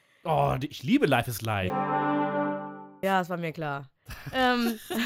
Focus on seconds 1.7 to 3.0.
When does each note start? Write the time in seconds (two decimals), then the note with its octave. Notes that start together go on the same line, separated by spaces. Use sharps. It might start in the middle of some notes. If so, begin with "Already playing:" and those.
Already playing: D3 G3 C4
1.90 D4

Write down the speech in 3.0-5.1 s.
Ja, das war mir klar. ähm,